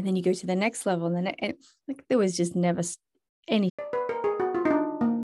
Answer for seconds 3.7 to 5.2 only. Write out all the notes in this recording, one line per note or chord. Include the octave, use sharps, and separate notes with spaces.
D5
B4
A#4
G#4
F#4
F4
D#4
D4
A#3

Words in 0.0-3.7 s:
then you go to the next level, and then it, like there was just never any